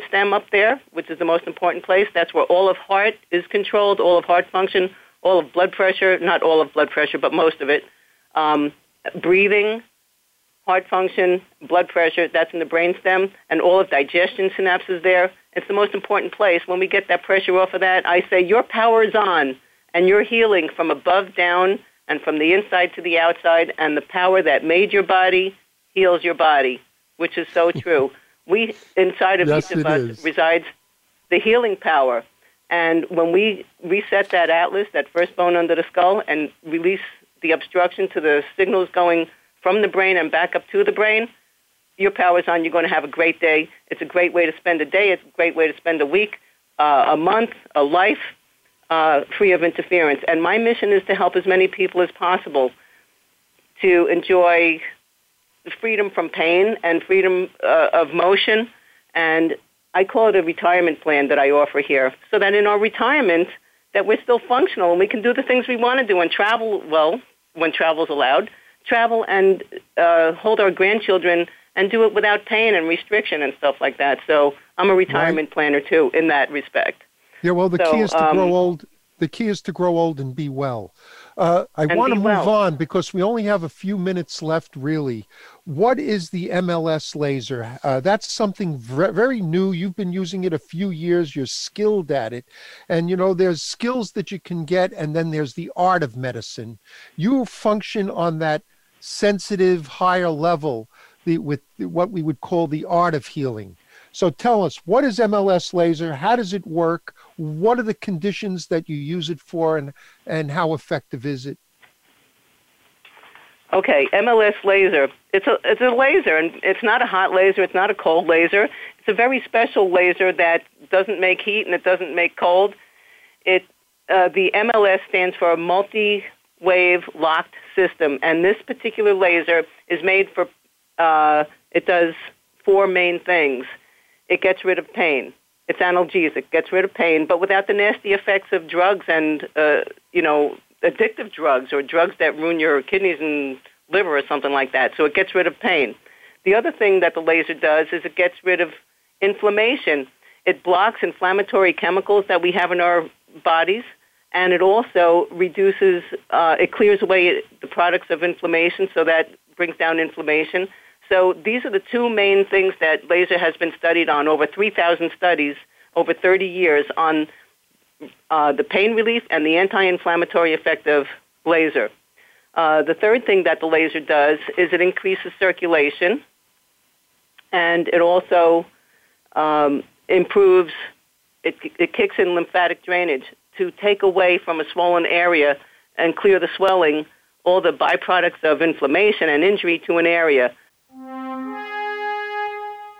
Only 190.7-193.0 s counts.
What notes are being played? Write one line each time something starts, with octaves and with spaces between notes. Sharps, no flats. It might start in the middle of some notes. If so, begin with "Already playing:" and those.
C4
G#4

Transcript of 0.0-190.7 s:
stem up there, which is the most important place. That's where all of heart is controlled, all of heart function, all of blood pressure, not all of blood pressure, but most of it. Um, breathing, heart function, blood pressure, that's in the brain stem, and all of digestion synapses there. It's the most important place. When we get that pressure off of that, I say your power is on, and you're healing from above down and from the inside to the outside, and the power that made your body heals your body, which is so true. we inside of yes, each of us is. resides the healing power. And when we reset that atlas, that first bone under the skull, and release the obstruction to the signals going from the brain and back up to the brain, your power's on. You're going to have a great day. It's a great way to spend a day. It's a great way to spend a week, uh, a month, a life uh, free of interference. And my mission is to help as many people as possible to enjoy freedom from pain and freedom uh, of motion. And I call it a retirement plan that I offer here, so that in our retirement, that we're still functional and we can do the things we want to do and travel well when travel's allowed, travel and uh, hold our grandchildren and do it without pain and restriction and stuff like that. So I'm a retirement right. planner too in that respect. Yeah, well, the so, key is to um, grow old. The key is to grow old and be well. Uh, I want to move well. on because we only have a few minutes left, really. What is the MLS laser? Uh, that's something very new. You've been using it a few years. You're skilled at it. And, you know, there's skills that you can get, and then there's the art of medicine. You function on that sensitive, higher level the, with what we would call the art of healing. So tell us, what is MLS laser? How does it work? What are the conditions that you use it for, and, and how effective is it? Okay, MLS laser. It's a it's a laser, and it's not a hot laser. It's not a cold laser. It's a very special laser that doesn't make heat and it doesn't make cold. It uh, the MLS stands for a multi-wave locked system, and this particular laser is made for. Uh, it does four main things. It gets rid of pain. It's analgesic, gets rid of pain, but without the nasty effects of drugs and uh, you know addictive drugs or drugs that ruin your kidneys and liver or something like that. So it gets rid of pain. The other thing that the laser does is it gets rid of inflammation. It blocks inflammatory chemicals that we have in our bodies, and it also reduces, uh, it clears away the products of inflammation, so that brings down inflammation. So these are the two main things that laser has been studied on over 3,000 studies over 30 years on uh, the pain relief and the anti-inflammatory effect of laser. Uh, the third thing that the laser does is it increases circulation, and it also um, improves. It, it kicks in lymphatic drainage to take away from a swollen area and clear the swelling, all the byproducts of inflammation and injury to an area